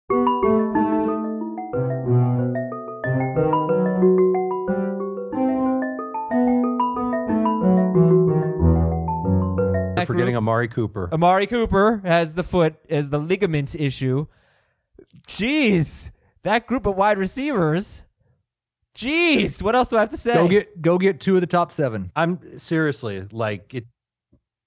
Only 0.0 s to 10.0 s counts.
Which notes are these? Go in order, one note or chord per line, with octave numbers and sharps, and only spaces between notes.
B3 G4
B5
A3 G4
D#5
A3 D#4
D#4
A4
D#5
E4
F#5
C3 B4
E5
B2 F#4
G5
C5
E5
A4
A4
C3 D#5
G5
D#3 B4
B5
F#3 B4
D#5
F#4
F#4
F#5
B5
G3 C5
C5
G4
B4
C4 D#4
E5
C5
D#5
A4
A5
B3 E5
G5
A4
B5
B3 A4
E5
A3 D#4
B5
F#3 B4
E5
E3 F#4
F#4
D#3 G4
D#5
E2 E4
F#5
F#5
A5
F#2 B4
C6
F#2 B4
E5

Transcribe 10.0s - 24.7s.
You're forgetting group? Amari Cooper. Amari Cooper has the foot as the ligament issue. Jeez, that group of wide receivers. Jeez, what else do I have to say? Go get go get two of the top seven. I'm seriously like it.